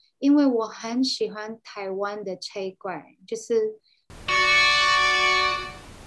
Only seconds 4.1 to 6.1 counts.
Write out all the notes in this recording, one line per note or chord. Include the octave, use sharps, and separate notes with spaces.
F#4 D5 C#6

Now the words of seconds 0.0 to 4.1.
因为我很喜欢台湾的菜怪，就是